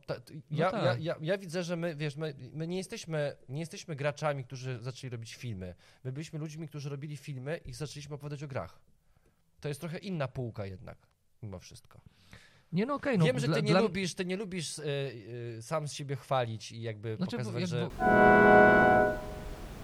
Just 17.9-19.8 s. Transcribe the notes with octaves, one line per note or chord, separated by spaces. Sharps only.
A#1 G#2 B2 G#3 E4 F#5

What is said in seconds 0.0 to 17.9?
Ta, t- ja, tak. ja, ja, ja widzę, że my, wiesz, my, my nie, jesteśmy, nie jesteśmy graczami, którzy zaczęli robić filmy. My byliśmy ludźmi, którzy robili filmy i zaczęliśmy opowiadać o grach. To jest trochę inna półka jednak, mimo wszystko. Nie, no okej. no, Wiem, że ty dla- nie lubisz, ty nie lubisz y, y, sam z siebie chwalić i jakby Znaczy, pokazywać, jak, że...